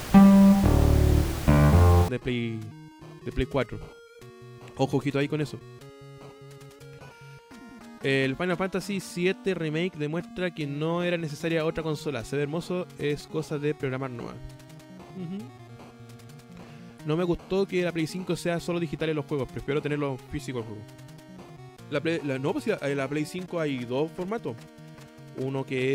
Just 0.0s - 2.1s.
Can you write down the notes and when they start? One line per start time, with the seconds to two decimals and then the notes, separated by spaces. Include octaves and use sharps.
0.14 G3
0.64 D1
1.48 D2
1.73 F2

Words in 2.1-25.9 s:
de Play, de Play 4. Ojo, ojito ahí con eso. El Final Fantasy VII Remake demuestra que no era necesaria otra consola. Se ve hermoso, es cosa de programar nomás. No me gustó que la Play 5 sea solo digital en los juegos. Prefiero tenerlo físico el juego. La Play- la- no, pues en la Play 5 hay dos formatos. Uno que